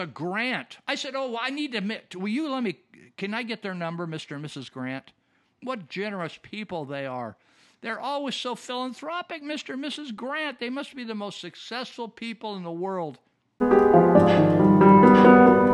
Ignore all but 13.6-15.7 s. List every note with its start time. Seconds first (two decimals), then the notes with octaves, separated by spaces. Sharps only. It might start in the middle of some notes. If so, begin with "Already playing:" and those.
Already playing: G#3 B3 G#4
13.71 G#3 G4
13.94 F3
14.15 G#2 D5
14.37 D#3
14.59 G3
14.81 G3
15.03 B3
15.24 B3
15.46 B3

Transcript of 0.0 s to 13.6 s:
a grant." I said, "Oh, I need to. Admit. Will you let me? Can I get their number, Mister and Mrs. Grant? What generous people they are." They're always so philanthropic, Mr. and Mrs. Grant. They must be the most successful people in the world.